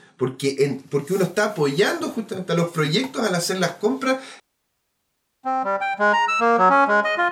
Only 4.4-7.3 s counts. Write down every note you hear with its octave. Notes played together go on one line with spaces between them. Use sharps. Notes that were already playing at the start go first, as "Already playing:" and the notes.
C4
G3
G5
G#3
A#5
E6
A#3
F#3
C#4
G#3
D#5
F4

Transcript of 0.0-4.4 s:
porque, en- porque uno está apoyando justamente a los proyectos al hacer las compras